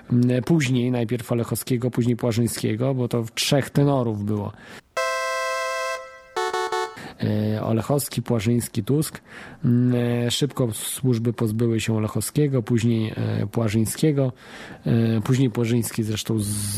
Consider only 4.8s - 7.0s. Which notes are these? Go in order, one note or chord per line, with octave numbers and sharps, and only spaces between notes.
C5 E5
F#4 A4
F#4 A4
F#4 A4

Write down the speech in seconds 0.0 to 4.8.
później najpierw Olechowskiego, później Płażyńskiego, bo to w trzech tenorów było.